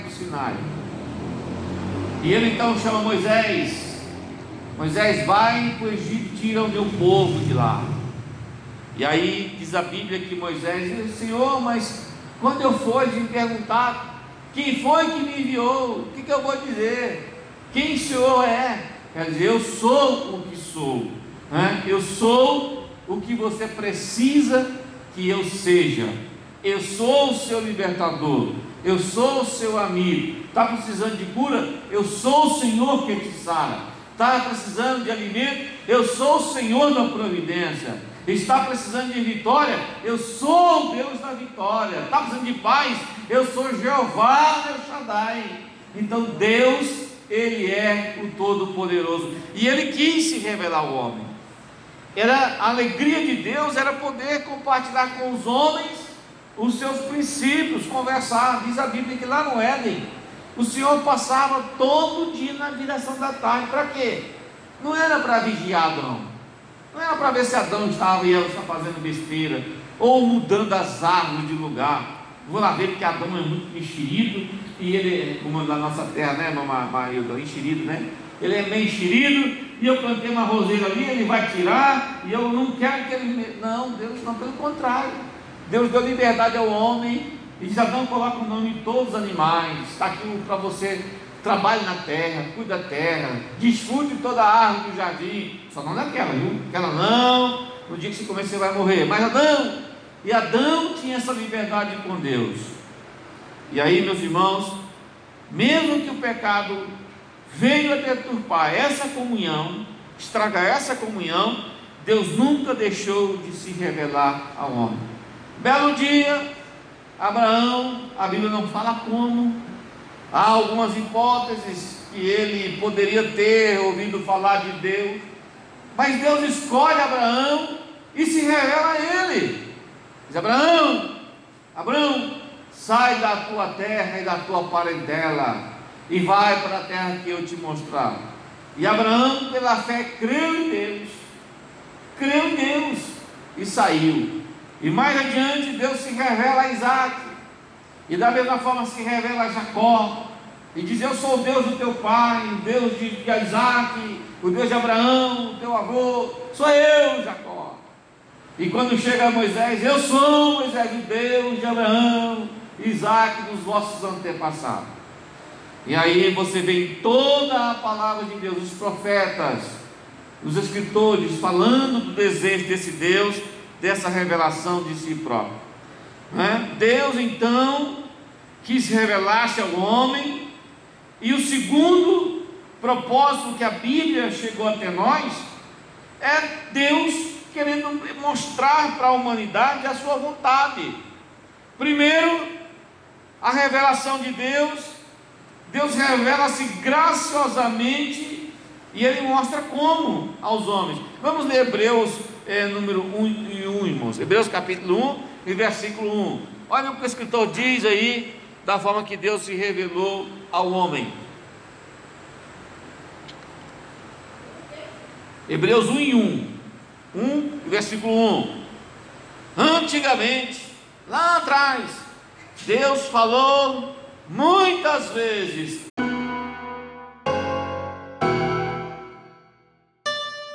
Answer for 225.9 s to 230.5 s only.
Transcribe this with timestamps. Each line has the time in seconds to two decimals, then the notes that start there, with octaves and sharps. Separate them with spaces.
225.97 D#2 B3 F#6
227.26 F#1 C#4 C5 G#5 C#6 F7
228.21 C#2 B2 E3 G5 E6
230.06 D5